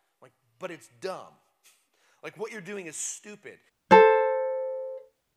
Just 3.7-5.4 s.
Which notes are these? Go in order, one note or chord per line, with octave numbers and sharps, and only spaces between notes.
A4 C5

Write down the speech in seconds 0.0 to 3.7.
Like, but it's dumb. Like what you're doing is stupid.